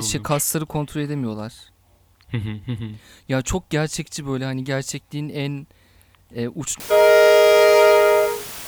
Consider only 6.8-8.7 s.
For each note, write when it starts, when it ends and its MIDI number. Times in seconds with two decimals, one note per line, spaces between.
6.91 8.43 68
6.91 8.33 70
6.91 8.24 75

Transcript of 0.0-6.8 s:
şey kasları kontrol edemiyorlar. Ya çok gerçekçi böyle hani gerçekliğin en e, uç